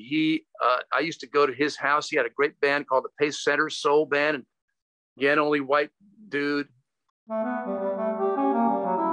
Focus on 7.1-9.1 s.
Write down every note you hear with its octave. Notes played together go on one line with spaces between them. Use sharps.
A3
B3
G3
G3
A3
G4
C#4
A#3
G3
F#3
E4